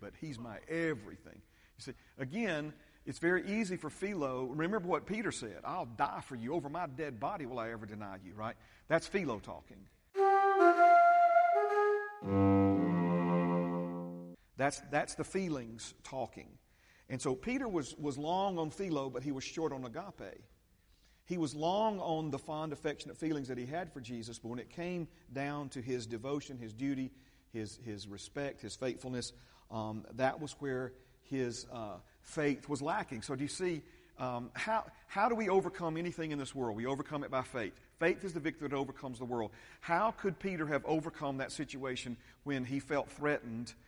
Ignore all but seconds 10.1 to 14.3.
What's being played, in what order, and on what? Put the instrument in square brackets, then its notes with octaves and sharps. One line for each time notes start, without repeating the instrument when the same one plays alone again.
[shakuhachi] G4
F4
F5
G#4
G#4
[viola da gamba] G2
F2